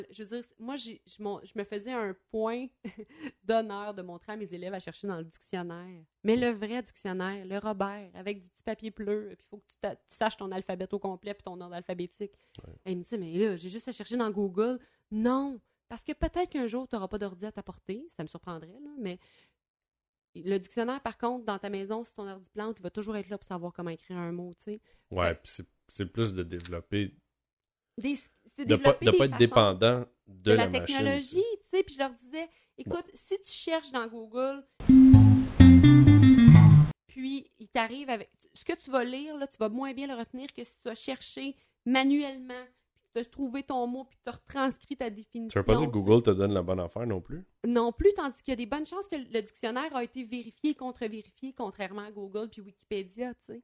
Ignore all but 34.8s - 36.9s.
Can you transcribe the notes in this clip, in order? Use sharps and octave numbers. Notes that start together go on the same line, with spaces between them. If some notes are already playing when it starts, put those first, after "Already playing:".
C4
G#2
F2 C4
C3 D4
G#2 D4
C4
A#3
D3
G#2 D#3
D3